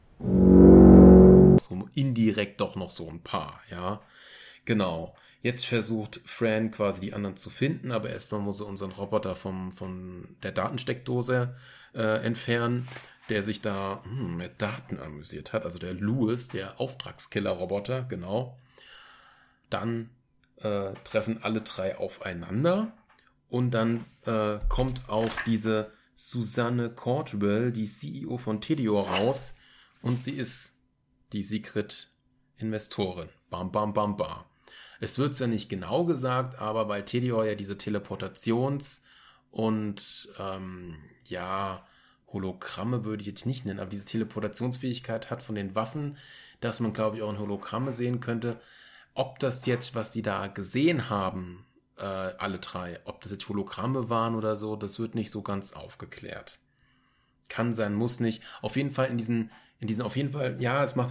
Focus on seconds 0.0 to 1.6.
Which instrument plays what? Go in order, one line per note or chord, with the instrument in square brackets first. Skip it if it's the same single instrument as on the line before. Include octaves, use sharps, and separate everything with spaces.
[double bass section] F#1 C#2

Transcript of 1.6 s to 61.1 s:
so indirekt doch noch so ein paar, ja. Genau. Jetzt versucht Fran quasi die anderen zu finden, aber erstmal muss er unseren Roboter vom, von der Datensteckdose äh, entfernen der sich da hm, mit Daten amüsiert hat. Also der Louis, der Auftragskiller-Roboter, genau. Dann äh, treffen alle drei aufeinander Und dann äh, kommt auch diese Susanne Cordwell, die CEO von Tedio, raus. Und sie ist die Secret Investorin. Bam, bam, bam, bam. Es wird ja nicht genau gesagt, aber weil Tedio ja diese Teleportations- und ähm, ja, Hologramme würde ich jetzt nicht nennen, aber diese Teleportationsfähigkeit hat von den Waffen, dass man, glaube ich, auch in Hologramme sehen könnte. Ob das jetzt, was die da gesehen haben, äh, alle drei, ob das jetzt Hologramme waren oder so, das wird nicht so ganz aufgeklärt. Kann sein, muss nicht. Auf jeden Fall in diesen, in diesen, auf jeden Fall, ja, es macht